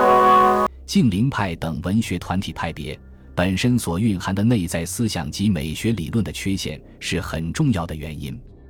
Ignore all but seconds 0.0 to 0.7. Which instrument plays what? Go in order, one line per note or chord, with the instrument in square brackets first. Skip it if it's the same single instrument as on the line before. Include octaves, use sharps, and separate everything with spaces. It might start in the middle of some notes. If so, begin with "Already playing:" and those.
Already playing: [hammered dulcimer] G#3 B3 F#4 B4 C#5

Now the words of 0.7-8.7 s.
静陵派等文学团体派别本身所蕴含的内在思想及美学理论的缺陷是很重要的原因。